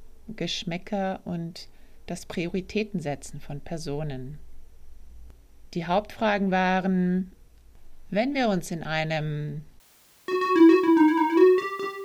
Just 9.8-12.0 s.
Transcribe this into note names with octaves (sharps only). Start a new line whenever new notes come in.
F#4
F#4
E4
F#4
E4
D#4
E4
D#4
E4
F#4
G4
G4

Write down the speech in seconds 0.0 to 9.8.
Geschmäcker und das Prioritätensetzen von Personen. Die Hauptfragen waren, wenn wir uns in einem